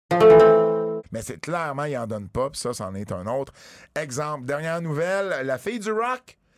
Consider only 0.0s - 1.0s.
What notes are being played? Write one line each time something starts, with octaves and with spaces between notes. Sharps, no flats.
F3
A3
E3
C4